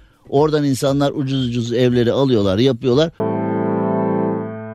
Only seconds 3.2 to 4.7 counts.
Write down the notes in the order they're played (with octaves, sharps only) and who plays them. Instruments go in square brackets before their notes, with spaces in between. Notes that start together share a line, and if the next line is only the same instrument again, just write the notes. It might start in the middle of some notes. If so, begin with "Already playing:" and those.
Already playing: [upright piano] A2 A3 [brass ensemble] E3 G3 C4 E4 A4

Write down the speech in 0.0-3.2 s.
Oradan insanlar ucuz ucuz evleri alıyorlar, yapıyorlar.